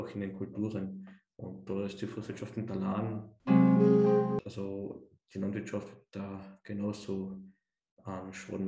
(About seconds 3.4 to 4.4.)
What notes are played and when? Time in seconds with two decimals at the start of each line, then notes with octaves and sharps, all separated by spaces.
3.47 C3 F#3 G#3 C4
3.78 G#4
4.04 C4 G5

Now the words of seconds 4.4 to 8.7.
also die Landwirtschaft da genauso einen Schaden